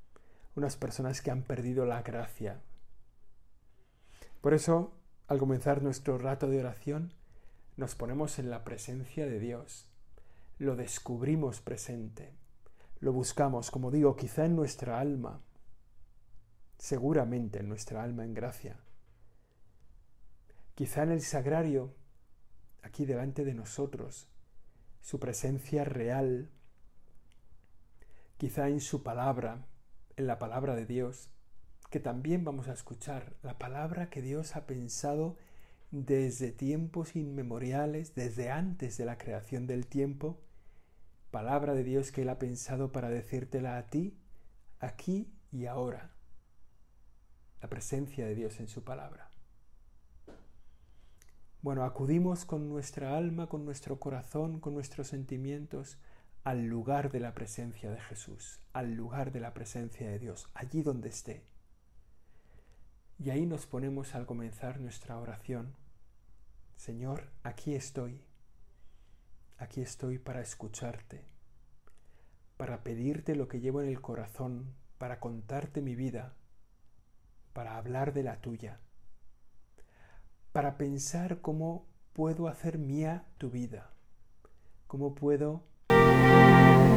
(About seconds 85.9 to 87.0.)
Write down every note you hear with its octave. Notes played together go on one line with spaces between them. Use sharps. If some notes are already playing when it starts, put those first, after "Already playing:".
Already playing: C3 F3 A3 G4 A#4
G4 A#4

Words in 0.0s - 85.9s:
unas personas que han perdido la gracia. Por eso, al comenzar nuestro rato de oración, nos ponemos en la presencia de Dios lo descubrimos presente, lo buscamos, como digo, quizá en nuestra alma, seguramente en nuestra alma en gracia, quizá en el sagrario, aquí delante de nosotros, su presencia real, quizá en su palabra, en la palabra de Dios, que también vamos a escuchar, la palabra que Dios ha pensado desde tiempos inmemoriales, desde antes de la creación del tiempo, palabra de Dios que Él ha pensado para decírtela a ti, aquí y ahora. La presencia de Dios en su palabra. Bueno, acudimos con nuestra alma, con nuestro corazón, con nuestros sentimientos al lugar de la presencia de Jesús, al lugar de la presencia de Dios, allí donde esté. Y ahí nos ponemos al comenzar nuestra oración. Señor, aquí estoy Aquí estoy para escucharte, para pedirte lo que llevo en el corazón, para contarte mi vida, para hablar de la tuya, para pensar cómo puedo hacer mía tu vida, cómo puedo